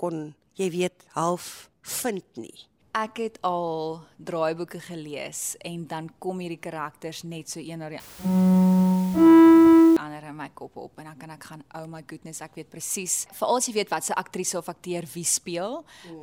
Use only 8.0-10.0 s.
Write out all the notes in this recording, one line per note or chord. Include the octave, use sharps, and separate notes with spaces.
F#3
E4